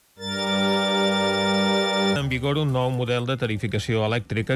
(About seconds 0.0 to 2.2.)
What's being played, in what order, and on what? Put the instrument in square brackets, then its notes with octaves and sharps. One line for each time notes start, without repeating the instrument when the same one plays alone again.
[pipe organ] G2 G3 A#4 A6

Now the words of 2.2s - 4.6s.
en vigor un nou model de tarificació elèctrica